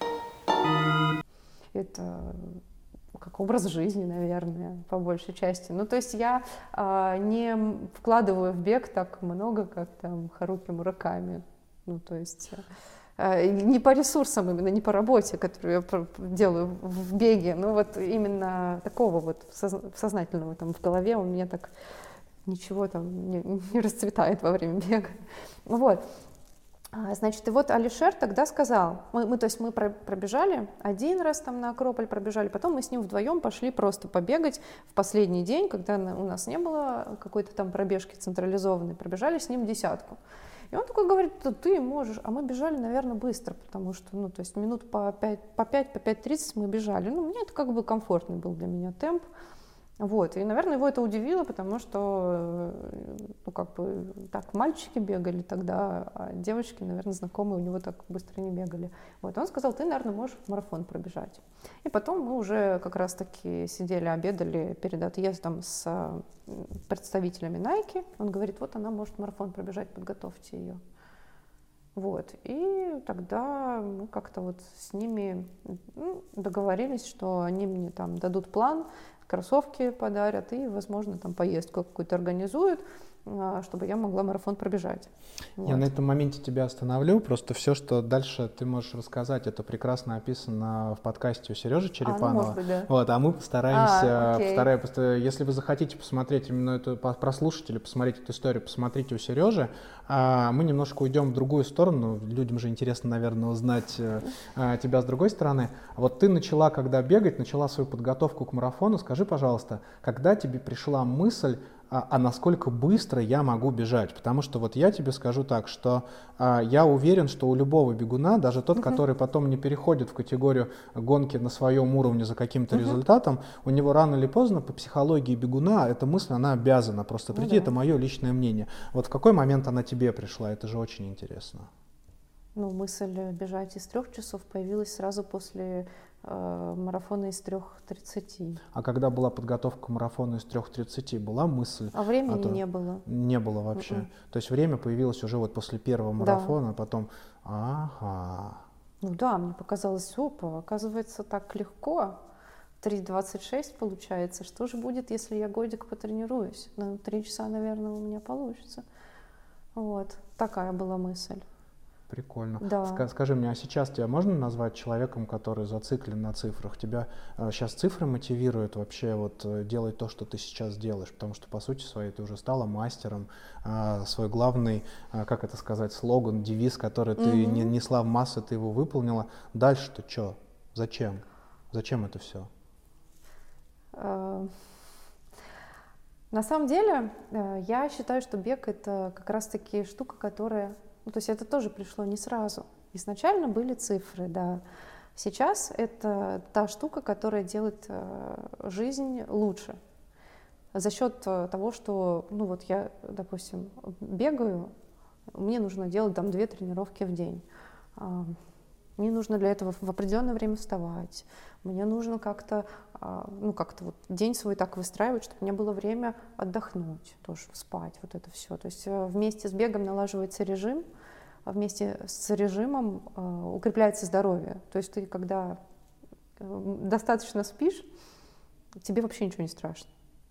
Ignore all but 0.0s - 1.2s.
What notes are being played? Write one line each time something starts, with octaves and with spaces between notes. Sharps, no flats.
A#4
F#4 A#4 A5
D#3 F5 B5 D#6